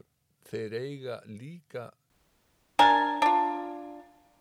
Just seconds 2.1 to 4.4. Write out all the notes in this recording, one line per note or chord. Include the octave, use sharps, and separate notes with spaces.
D4 A#4 G#5 A5
D4 F4